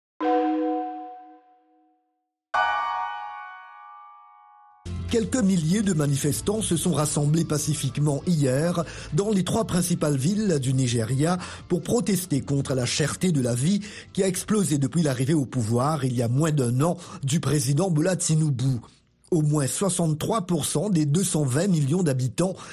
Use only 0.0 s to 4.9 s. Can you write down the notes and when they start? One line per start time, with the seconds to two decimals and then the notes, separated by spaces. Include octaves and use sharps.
0.21 D#4 B4 F#5
2.54 F#5 G#5 A#5 C#6 D6 F#6